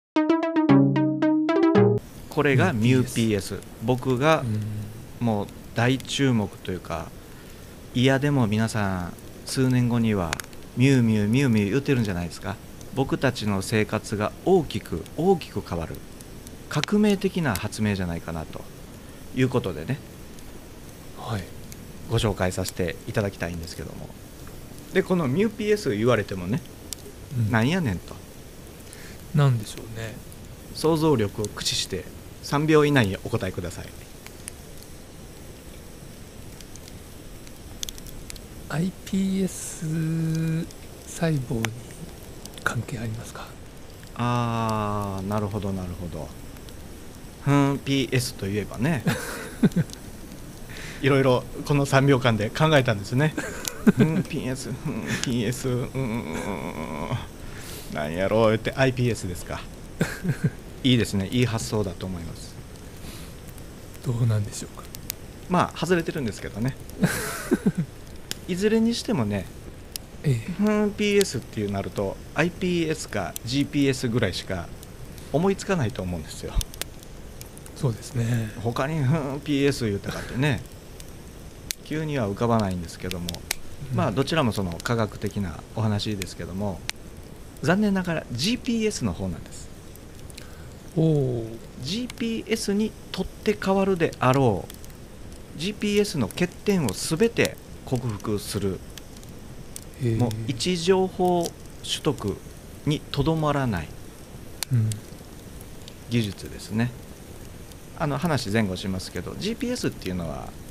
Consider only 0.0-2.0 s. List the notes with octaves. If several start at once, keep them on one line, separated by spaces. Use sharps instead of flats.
D#4
E4
E4
D#4
C#3 G3 C#4
D#4
D#4
E4
G4
E4
A#2 G3 G#4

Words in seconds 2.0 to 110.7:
これがミュー PS 僕がうん。もう大注目というか嫌でも皆さん数年後にはミューミューミューミュー言ってるんじゃないですか。僕たちの生活が大きく大きく変わる革命的な発明じゃないかなということでね。はい。ご紹介させていただきたいんですけども。でこのミュー PS 言われてもね、うん。なんやねんと。なんでしょうね。想像力を駆使して 3秒以内にお答えください。iPS 細胞に関係ありますか？あーなるほどなるほど ふーん PS といえばね。いろいろこの3秒間で考えたんですね。ふーん PS ふーん PS うーん。なんやろうって iPS ですか。いいですね。いい発想だと思います。どうなんでしょうか。まあ外れてるんですけどね。いずれにしてもねええ。PS っていうなると iPS か GPS ぐらいしか 思いつかないと思うんですよそうですね。他に PS 言ったかってね。急には浮かばないんですけども、まあどちらもその科学的なお話ですけども。残念ながら GPS の方なんです。おお GPS に取って変わるであろ う。GPS の欠点を全て克服する。ー。もう位置情報取得にとどまらないうん。技術ですね あの話前後しますけど GPS っていうのは